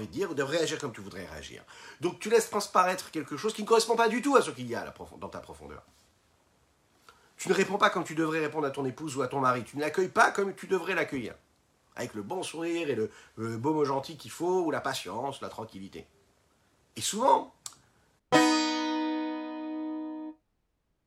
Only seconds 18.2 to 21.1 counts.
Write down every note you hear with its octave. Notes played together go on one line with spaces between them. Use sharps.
B3 D#4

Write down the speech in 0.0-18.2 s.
de dire, ou de réagir comme tu voudrais réagir. Donc tu laisses transparaître quelque chose qui ne correspond pas du tout à ce qu'il y a dans ta profondeur. Tu ne réponds pas comme tu devrais répondre à ton épouse ou à ton mari, tu ne l'accueilles pas comme tu devrais l'accueillir, avec le bon sourire et le, beau mot gentil qu'il faut, ou la patience, la tranquillité. Et souvent,